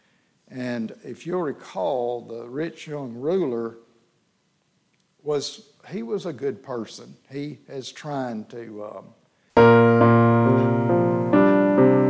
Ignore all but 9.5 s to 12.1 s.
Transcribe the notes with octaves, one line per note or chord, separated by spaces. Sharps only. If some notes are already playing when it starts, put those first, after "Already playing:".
A#2 A#4
A#2
C3
F3
G3 D4
C3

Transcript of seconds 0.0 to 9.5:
And if you'll recall, the rich young ruler was he was a good person. He is trying to um,